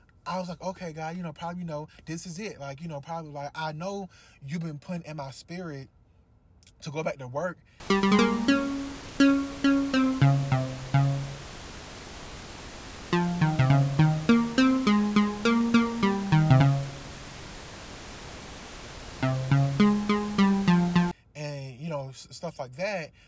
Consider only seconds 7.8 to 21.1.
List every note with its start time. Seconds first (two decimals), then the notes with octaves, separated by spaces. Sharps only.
7.90 G3
8.03 G3
8.12 G#3
8.19 A#3
8.48 C#4
9.20 C#4
9.64 C#4
9.94 C4
10.22 C#3
10.52 C3
10.94 C#3
13.13 F3
13.41 D#3
13.59 C3
13.70 C#3
13.99 D#3
14.29 A#3
14.58 C4
14.87 G#3
15.16 G#3
15.45 A#3
15.74 A#3
16.03 G3
16.32 D#3
16.50 C3
16.60 C#3
19.23 C3
19.51 C#3
19.80 G#3
20.09 G#3
20.38 G3
20.68 F3
20.96 F3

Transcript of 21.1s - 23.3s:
and you know stuff like that